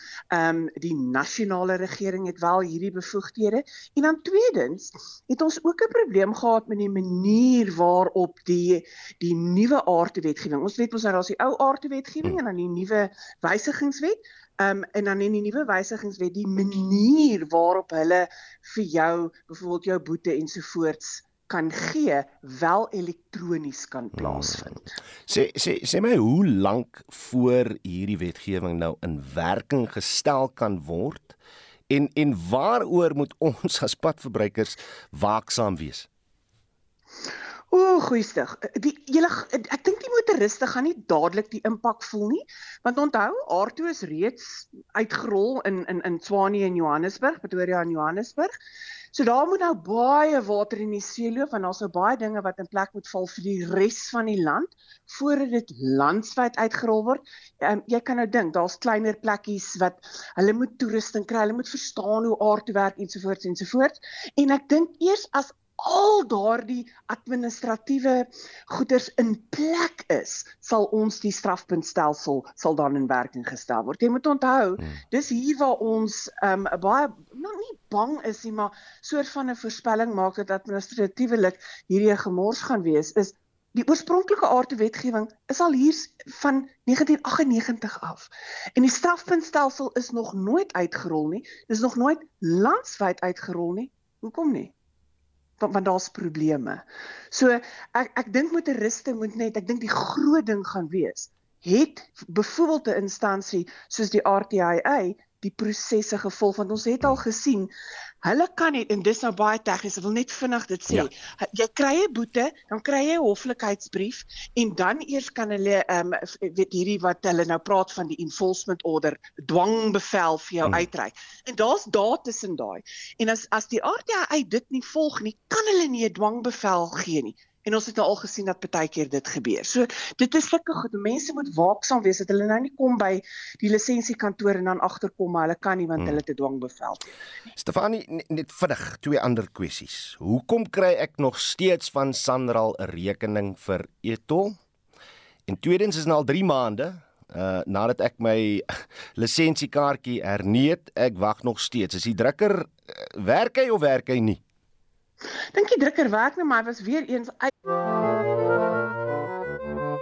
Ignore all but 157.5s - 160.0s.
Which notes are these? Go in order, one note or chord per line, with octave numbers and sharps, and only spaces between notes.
F3 G4
A3
A#2 G#4
A#2
F3 A4
A#4
A3
A#4
A#2 A#4
A#2
D3 B4
F#3
D2 B4
D2 C5
D3 C5